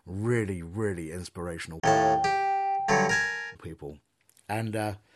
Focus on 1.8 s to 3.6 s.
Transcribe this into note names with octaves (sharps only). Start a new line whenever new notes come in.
D#2 A2 G5 A5
G4
G2 D3 F#3
A#4 G#5 A5